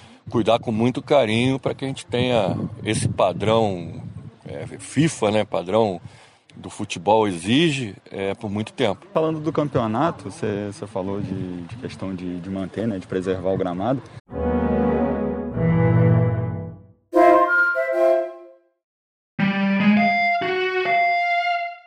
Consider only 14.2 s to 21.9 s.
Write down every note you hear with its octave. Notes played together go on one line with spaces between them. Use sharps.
D#2 F#3 G#3 B3 C#4
B1 G2 A#2 E3
E4 F4 C5 D#5
C6
F6
C5 E5
F4 C5 E5 G5
G3
G#3
F5
F#4
F5